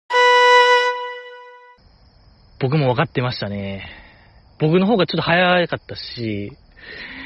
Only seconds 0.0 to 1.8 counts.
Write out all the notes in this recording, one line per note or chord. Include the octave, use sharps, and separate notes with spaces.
B4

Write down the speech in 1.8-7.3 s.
僕も分かってましたね。僕の方がちょっと早かったし、